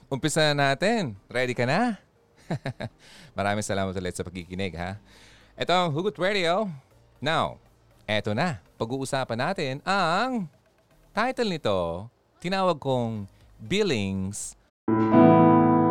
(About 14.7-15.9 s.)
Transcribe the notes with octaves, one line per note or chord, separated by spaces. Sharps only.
A2
E3 B3 E4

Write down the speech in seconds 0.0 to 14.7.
umpisa na natin. Ready ka na? Maraming salamat ulit sa pagkikinig ha. Ito ang Hugot Radio. Now, eto na. Pag-uusapan natin ang title nito, tinawag kong Billings